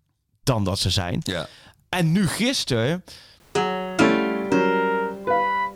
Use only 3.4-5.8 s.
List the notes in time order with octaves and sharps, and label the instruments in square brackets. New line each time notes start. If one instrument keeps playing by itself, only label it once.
[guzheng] F#3 [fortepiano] G#4
[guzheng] G3 F4 F5 [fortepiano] A3 C#4 E4
[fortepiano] F#3 C#4 [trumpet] A#4 [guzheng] C5
[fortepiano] B4 F5 [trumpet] B5